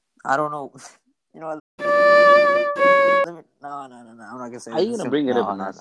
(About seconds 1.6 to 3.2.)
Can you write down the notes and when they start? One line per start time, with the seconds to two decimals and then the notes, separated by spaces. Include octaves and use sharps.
1.83 D5
2.78 C#5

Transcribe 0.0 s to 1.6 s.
I don't know. You know what?